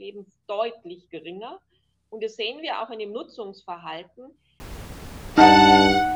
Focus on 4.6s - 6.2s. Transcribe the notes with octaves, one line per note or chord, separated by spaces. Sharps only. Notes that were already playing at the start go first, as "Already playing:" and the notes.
G2 D#4 F#5 A5